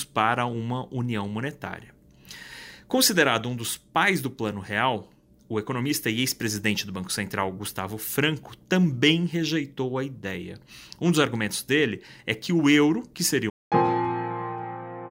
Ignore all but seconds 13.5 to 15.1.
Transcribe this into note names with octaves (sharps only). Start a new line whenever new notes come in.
A#2 F3 C4 G#5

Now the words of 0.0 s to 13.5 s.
para uma união monetária. Considerado um dos pais do Plano Real, o economista e ex-presidente do Banco Central, Gustavo Franco, também rejeitou a ideia. Um dos argumentos dele é que o euro, que seria